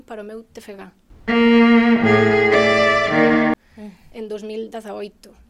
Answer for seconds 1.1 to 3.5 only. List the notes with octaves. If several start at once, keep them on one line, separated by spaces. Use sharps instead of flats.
A#3
A2 G#4
D5 E5
D#3 A#3